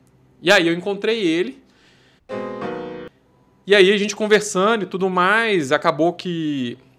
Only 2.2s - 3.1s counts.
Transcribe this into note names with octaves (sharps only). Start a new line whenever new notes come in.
B2 G#3 C4
D#2 D#3 F#3 B3